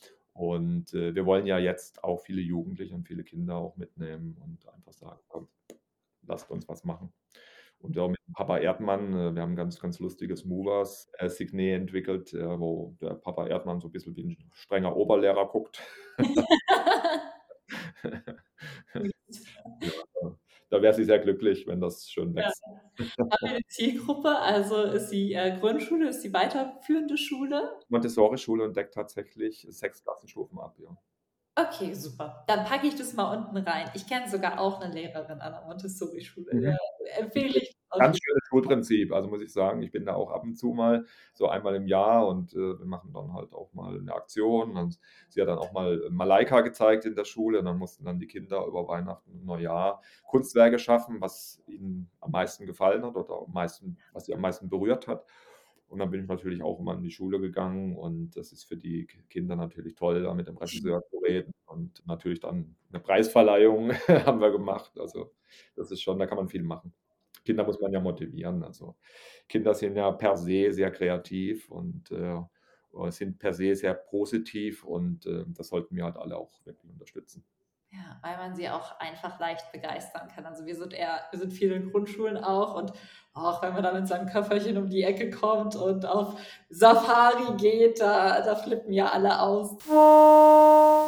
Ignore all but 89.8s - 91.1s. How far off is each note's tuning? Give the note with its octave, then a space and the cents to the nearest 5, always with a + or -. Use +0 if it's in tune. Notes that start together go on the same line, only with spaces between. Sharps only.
D#4 -30